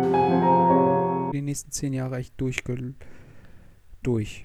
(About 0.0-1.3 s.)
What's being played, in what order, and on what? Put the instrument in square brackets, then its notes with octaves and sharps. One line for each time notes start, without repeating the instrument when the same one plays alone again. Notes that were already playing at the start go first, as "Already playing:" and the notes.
Already playing: [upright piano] C3 F3 C4 F#5
G#5
F3 C4
A#5
C3 C#5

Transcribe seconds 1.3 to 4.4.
die nächsten zehn Jahre echt durchge durch.